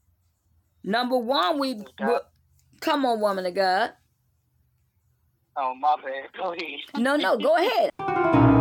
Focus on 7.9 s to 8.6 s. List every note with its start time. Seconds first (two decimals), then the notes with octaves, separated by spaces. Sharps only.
7.99 G4
8.08 F#4
8.16 F4
8.24 E4
8.32 B1 A#2 C#4 D#4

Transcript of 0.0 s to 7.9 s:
Number one, we, we come on, woman of God. Oh, my bad. Go ahead. no, no, go ahead.